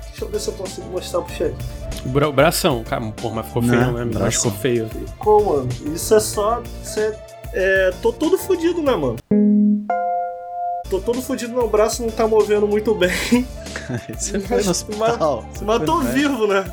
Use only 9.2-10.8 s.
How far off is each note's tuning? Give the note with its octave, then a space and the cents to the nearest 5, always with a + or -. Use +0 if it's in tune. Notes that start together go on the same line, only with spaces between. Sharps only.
G#3 +0 B3 +5
C5 -25 F5 +15